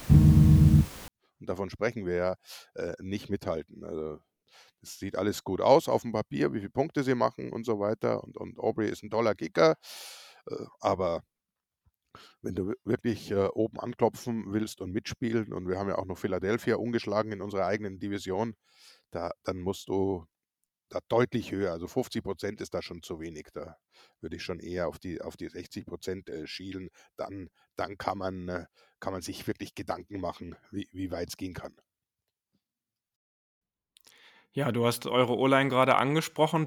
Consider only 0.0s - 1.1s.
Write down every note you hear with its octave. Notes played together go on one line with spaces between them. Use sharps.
F1 D2 G2 D#3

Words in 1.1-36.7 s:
und davon sprechen wir ja äh, nicht mithalten. Also es sieht alles gut aus auf dem Papier, wie viele Punkte sie machen und so weiter. Und, und Aubrey ist ein toller Kicker. Aber wenn du wirklich äh, oben anklopfen willst und mitspielen, und wir haben ja auch noch Philadelphia ungeschlagen in unserer eigenen Division, da, dann musst du da deutlich höher. Also 50 Prozent ist da schon zu wenig. Da würde ich schon eher auf die, auf die 60 Prozent äh, schielen. Dann, dann kann, man, äh, kann man sich wirklich Gedanken machen, wie, wie weit es gehen kann. Ja, du hast eure O-Line gerade angesprochen.